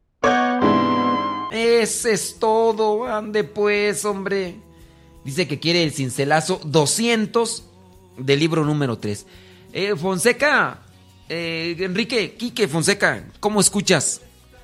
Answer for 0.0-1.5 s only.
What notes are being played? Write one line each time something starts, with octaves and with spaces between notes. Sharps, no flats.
B3 C#5 D#5 F#5 D6 G6
G#2 C3 E3 G#3 D4 E4 C6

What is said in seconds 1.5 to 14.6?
Ese es todo. Ande pues, hombre. Dice que quiere el cincelazo 200 del libro número 3. Eh, Fonseca, eh, Enrique, Quique Fonseca, ¿cómo escuchas?